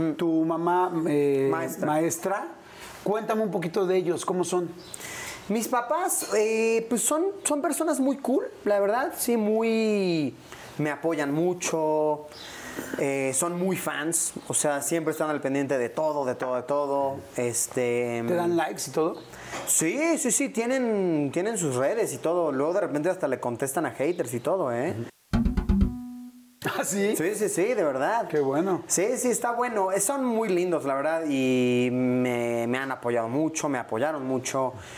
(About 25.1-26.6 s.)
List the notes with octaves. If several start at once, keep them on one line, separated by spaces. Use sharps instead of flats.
A#3
B3
A#3
G3
B3